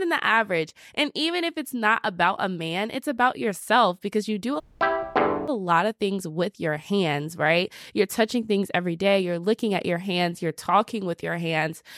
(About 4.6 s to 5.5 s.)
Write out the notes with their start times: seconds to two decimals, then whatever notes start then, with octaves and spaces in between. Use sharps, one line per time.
4.81 E4 G4
5.16 E2 G2 D3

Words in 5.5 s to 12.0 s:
lot of things with your hands, right? You're touching things every day. You're looking at your hands. You're talking with your hands